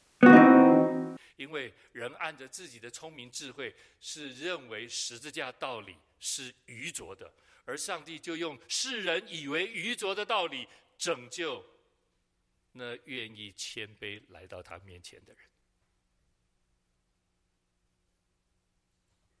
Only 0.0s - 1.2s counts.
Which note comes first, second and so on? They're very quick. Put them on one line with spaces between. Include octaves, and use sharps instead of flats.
B3 F#4 E3 D#4 C4